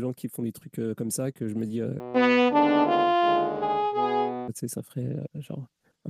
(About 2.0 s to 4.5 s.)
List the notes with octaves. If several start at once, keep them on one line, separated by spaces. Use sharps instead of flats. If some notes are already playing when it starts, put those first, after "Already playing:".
Already playing: B2
B3
D#2 D3 G#3 B3 D4
F4
D#2 D3 G#3
G#4
B2 B3 G#4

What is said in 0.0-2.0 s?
gens qui font des trucs euh, comme ça que je me dis, euh,